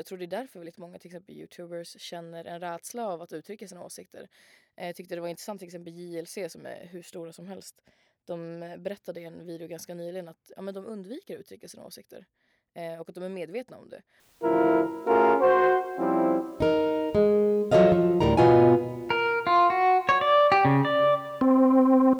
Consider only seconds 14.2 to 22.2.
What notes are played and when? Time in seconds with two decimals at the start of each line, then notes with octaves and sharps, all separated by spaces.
14.43 A1 D2 F3 E4 F4 A#4
15.06 A3 C#4 F4 F#4 G#4 A#4
15.41 F#4 C5
15.98 F3 G3 C4 C#4 E4
16.60 D#4 A#4
17.15 G#3
17.71 F3 F#3 G#4 A4 D#5 F5
17.92 F3
18.20 D2 A2 G3 A#4 A#5
18.37 G#2 B2 B3 F4 D#5 G#5
19.10 A#4
19.47 F4
19.70 F#4
20.09 C#5
20.21 D5
20.52 G4
20.65 C#3
20.85 D5
21.41 C4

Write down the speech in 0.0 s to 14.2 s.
Jag tror det är därför väldigt många till exempel youtubers känner en rädsla av att uttrycka sina åsikter. Eh, jag tyckte det var intressant till exempel JLC som är hur stora som helst de berättade i en video ganska nyligen att ja, men de undviker att uttrycka sina åsikter. Eh, och att de är medvetna om det.